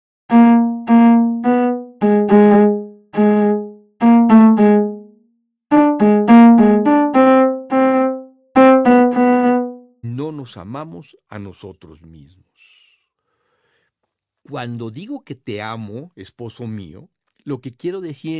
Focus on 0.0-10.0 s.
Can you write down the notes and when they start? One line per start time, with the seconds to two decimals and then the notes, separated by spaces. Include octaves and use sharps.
0.31 A#3
0.88 A#3
1.44 B3
2.02 G#3
2.30 G#3
3.15 G#3
4.01 A#3
4.30 A3
4.57 G#3
5.72 D4
6.00 G#3
6.28 A#3
6.58 G#3
6.86 D4
7.14 C4
7.71 C4
8.56 C4
8.85 B3
9.13 B3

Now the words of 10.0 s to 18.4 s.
no nos amamos a nosotros mismos. Cuando digo que te amo, esposo mío, lo que quiero decir